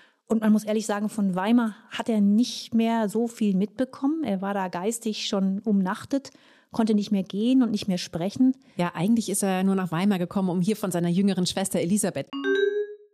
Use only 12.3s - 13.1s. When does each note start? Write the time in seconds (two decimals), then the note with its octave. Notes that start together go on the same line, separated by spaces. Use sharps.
12.33 C#4
12.44 G4
12.55 G#4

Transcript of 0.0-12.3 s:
und man muss ehrlich sagen, von Weimar hat er nicht mehr so viel mitbekommen. Er war da geistig schon umnachtet konnte nicht mehr gehen und nicht mehr sprechen. Ja, eigentlich ist er nur nach Weimar gekommen, um hier von seiner jüngeren Schwester Elisabeth